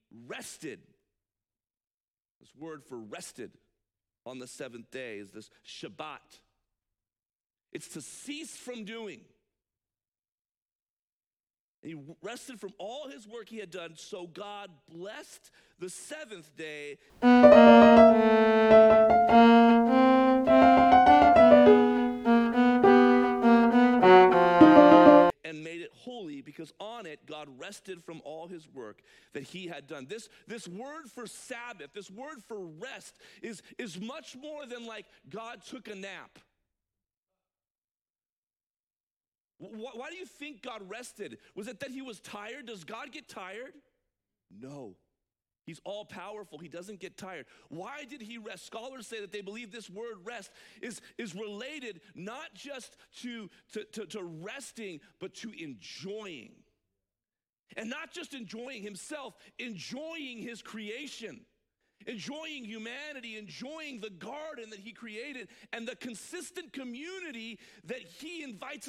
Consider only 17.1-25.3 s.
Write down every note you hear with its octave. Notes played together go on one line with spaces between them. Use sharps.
B3
D5
A#3 D#5
D5
D#5
E5
A3
E5
E5
F5
A#3 F5
C4
C4 E5
F5
F5
F#5
D4 F#5
F5
B3 E5
D5
G#4
A#3
B3
B3 G4
A#3
B3
F#3 F#4
F3
D#4
D4
D#4
D4